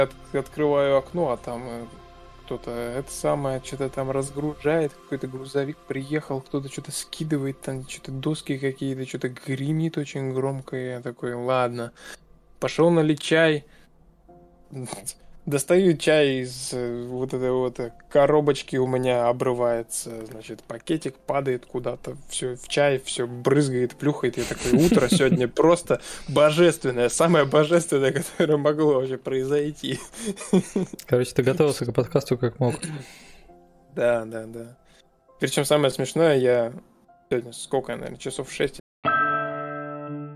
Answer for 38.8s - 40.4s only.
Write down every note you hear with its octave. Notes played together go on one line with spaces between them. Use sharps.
D3 E5 E6 G6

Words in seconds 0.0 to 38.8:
от- открываю окно, а там э, кто-то это самое, что-то там разгружает, какой-то грузовик приехал, кто-то что-то скидывает, там что-то доски какие-то, что-то гремит очень громко, и я такой, ладно. Пошел налить чай, достаю чай из э, вот этой вот коробочки, у меня обрывается, значит, пакетик падает куда-то, все в чай, все брызгает, плюхает, я такой, утро сегодня просто божественное, самое божественное, которое могло вообще произойти. Короче, ты готовился к подкасту как мог. Да, да, да. Причем самое смешное, я сегодня сколько, я, наверное, часов в 6